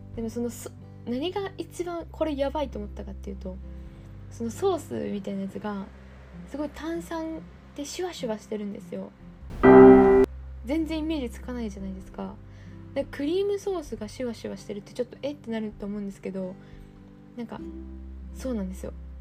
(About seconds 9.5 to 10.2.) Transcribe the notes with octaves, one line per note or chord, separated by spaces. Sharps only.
C2 G4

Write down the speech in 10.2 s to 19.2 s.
全然イメージつかないじゃないですか。でクリームソースがシュワシュワしてるってちょっとえってなると思うんですけどなんかそうなんですよ。